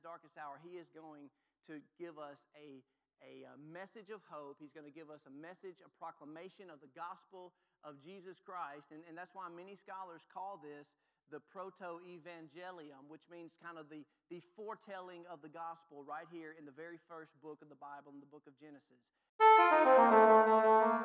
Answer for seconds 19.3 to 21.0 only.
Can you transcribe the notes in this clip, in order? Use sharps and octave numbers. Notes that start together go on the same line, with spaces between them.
A4
F4
D#4
C4
A#3
A3
A3
A3
A3
A#3